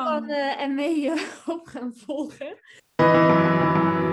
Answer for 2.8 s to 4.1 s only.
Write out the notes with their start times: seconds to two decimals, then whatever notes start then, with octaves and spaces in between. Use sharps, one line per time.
2.99 E3 B4 D#5
3.14 E3
3.30 F#2
3.45 F#2
3.61 E3
3.75 F#2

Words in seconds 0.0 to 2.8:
Van, uh, en mee op gaan volgen.